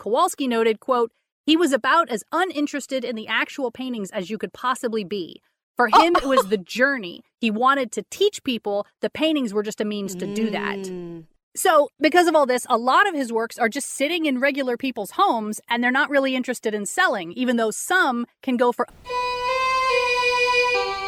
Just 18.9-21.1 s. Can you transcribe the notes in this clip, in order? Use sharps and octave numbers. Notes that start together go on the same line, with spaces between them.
B4
C5
B4
G4